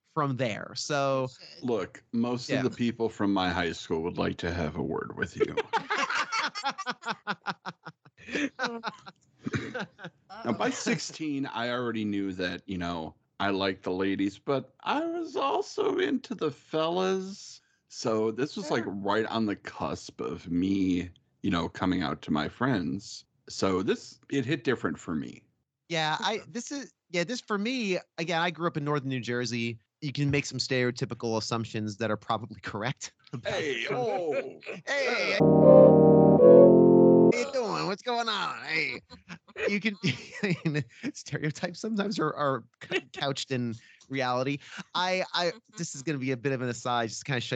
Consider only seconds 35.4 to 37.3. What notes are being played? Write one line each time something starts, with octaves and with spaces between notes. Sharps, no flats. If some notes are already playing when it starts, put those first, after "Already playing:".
Already playing: F#2 D#3 G3 A#3
C5 D5
C3 F3 A3 B4 C#5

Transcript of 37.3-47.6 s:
you doing? What's going on? Hey, you can stereotypes sometimes are, are couched in reality. I, I, mm-hmm. this is going to be a bit of an aside, just to kind of show